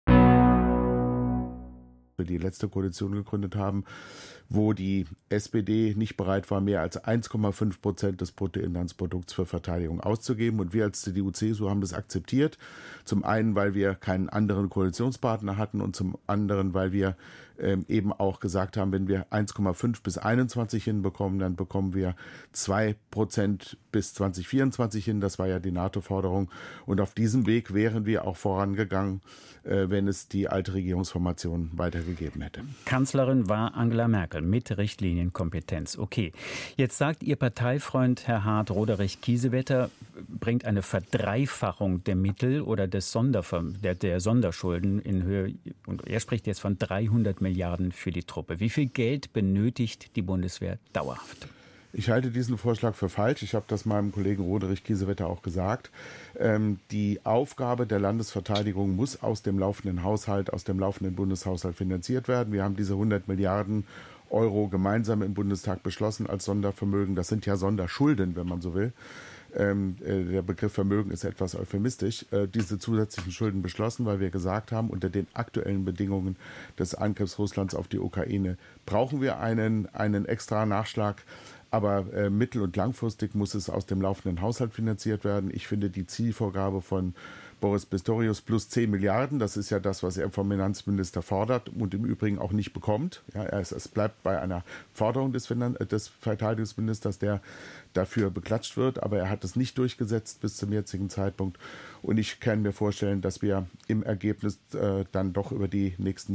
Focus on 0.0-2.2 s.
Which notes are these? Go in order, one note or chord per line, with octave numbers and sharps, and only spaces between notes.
B1 F#3 B3